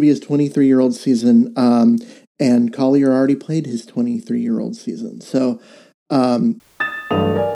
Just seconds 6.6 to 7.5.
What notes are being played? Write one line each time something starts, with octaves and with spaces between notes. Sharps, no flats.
D#6 A6 E7
B1 G2 E3 A3 D#6 F7
A4 A#4 D5 G#5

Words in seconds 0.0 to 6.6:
be his 23 year old season. Um, and Collier already played his 23 year old season. So, um,